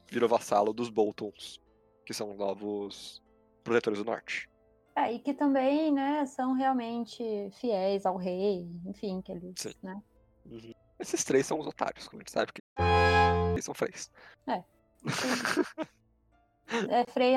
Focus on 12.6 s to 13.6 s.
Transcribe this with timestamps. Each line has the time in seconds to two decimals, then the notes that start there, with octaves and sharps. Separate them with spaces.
12.79 F2 B3 C4 G#5